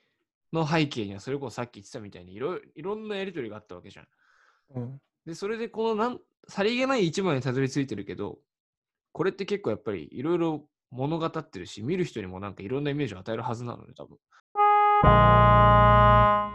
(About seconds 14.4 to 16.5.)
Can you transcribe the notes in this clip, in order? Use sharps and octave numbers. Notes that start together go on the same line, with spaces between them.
G#4
A#1 D3 G#3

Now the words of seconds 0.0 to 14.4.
の背景には、それこそさっき言ってたみたいにいろいいろんなやりとりがあったわけじゃん。うんで、それでこのなん、さりげない一枚にたどり着いてるけど、これって結構やっぱりいろいろ物語ってるし、見る人にもなんかいろんなイメージを与えるはずなのね、多分。